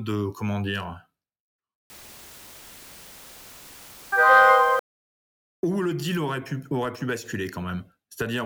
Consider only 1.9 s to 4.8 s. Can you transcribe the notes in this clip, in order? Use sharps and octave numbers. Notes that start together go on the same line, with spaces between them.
B4 C5 D#5 G5 C6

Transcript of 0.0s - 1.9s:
de comment dire